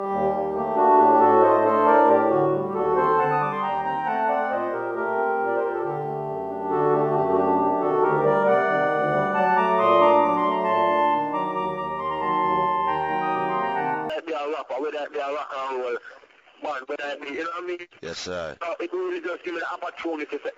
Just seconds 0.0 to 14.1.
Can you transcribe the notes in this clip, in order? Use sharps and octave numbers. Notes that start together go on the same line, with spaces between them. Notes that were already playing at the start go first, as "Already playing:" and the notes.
Already playing: G3 G4
D#2
A#3
A3 G4
D4 F#4
A2 G4
G4
A2 F#4 A4
A3 C5 D#5
D4 A4 C5
A2 A#4 D5
A2 G4
D3 F#4
G3
G4
D#2 F#4 A4
C4 A4 C5
D3 F#5 A5
D#6
G3 D6
C6
D#2 G5 A#5
C4 G5 A#5
A3 F#5 A5
C4 D5 F#5
A#2 C5 D#5
A#2 G4 A#4
A3 G4 A#4
C4
A#2
D5
C5
A#2 A#4
A4
D3 G4
A3
F#2
D4
D3 F#4 A4
A3 G4
F#4
F#2 G4
F#4
D4 G4
C3 G4
D#3 F#4 A4
D2 G4 A#4
G3 A#4 D5
C3 D5 F#5
D#3
D2
G3
F#3 F#5 A5
A3 A#5 D6
A#2 C6 D#6
D4 A#5 D6
F#3 D6
C6
A3 A#5
A#2 A5 C6
D4
D#3
F#3 A#5 D6
D#2 A#5 D6
D#2 A#5 D6
D#3 C6
A#5
F#3 A5 C6
D#2
D#2
D#3 G5 A#5
F#3
D#6
C3 D6
A#3 C6
A#5
D#3 F#5 A5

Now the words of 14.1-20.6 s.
it be a rapper, whether it be a rock and roll, man when I mean, you know what I mean? Yes, sir. So it really just give me the opportunity to